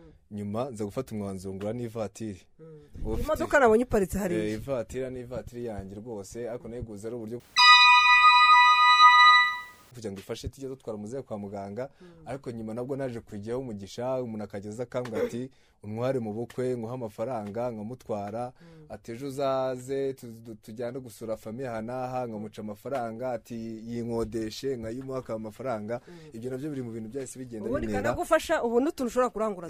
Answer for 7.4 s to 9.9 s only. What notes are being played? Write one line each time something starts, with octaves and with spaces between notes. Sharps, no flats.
B5 D#6 B6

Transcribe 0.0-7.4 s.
Nyuma nza gufata umwanzuro ngura n'ivatiri. Ufite- imodoka nabonye iparitse Eh, hariya ivatiri ni ivatiri yanjye rwose ariko nayiguze ari uburyo